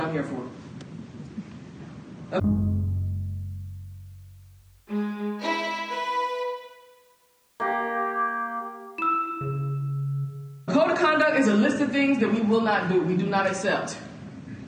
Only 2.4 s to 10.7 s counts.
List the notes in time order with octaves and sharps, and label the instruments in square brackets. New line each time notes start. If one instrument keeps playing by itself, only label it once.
[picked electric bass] F#1 G#3
[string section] G#3
E4
B4
[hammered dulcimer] A#3 G4
[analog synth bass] E4 [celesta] E6 E7
[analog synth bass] C#3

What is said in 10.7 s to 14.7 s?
code of conduct is a list of things that we will not do, we do not accept.